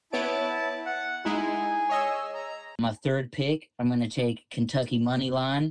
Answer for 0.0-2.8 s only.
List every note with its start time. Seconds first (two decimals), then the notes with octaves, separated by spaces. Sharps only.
0.13 B3 E4 C#5 A5 D7
0.86 F#5
1.25 G#3 D#4 E4 G#4 G#5
1.89 C#5 D#5 E6
2.34 A#5